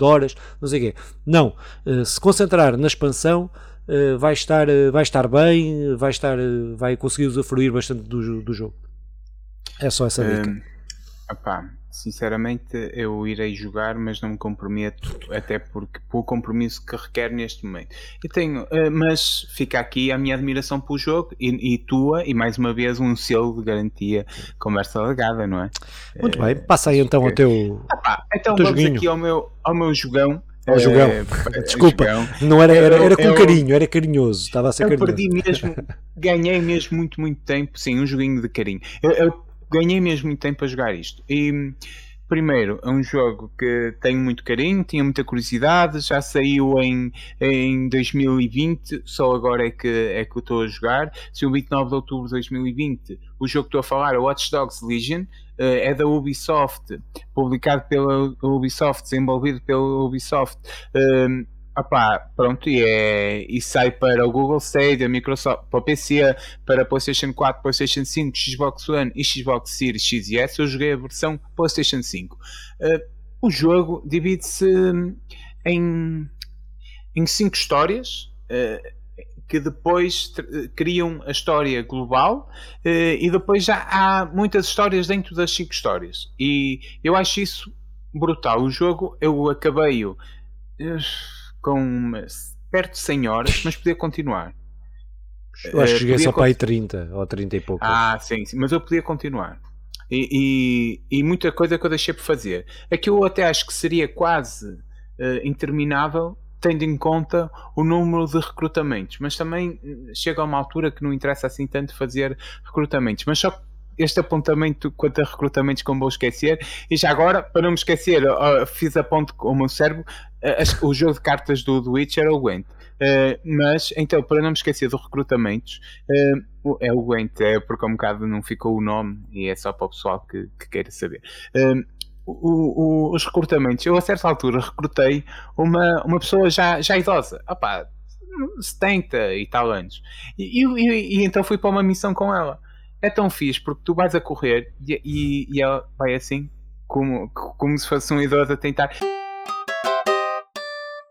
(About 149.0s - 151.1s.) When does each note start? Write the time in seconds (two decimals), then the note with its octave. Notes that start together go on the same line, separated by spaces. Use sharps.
149.01 G4
149.46 G4 D#6
149.68 C#5 E5
149.84 G4 C5 E5 F#5
150.06 G4 C5 D#5
150.56 D5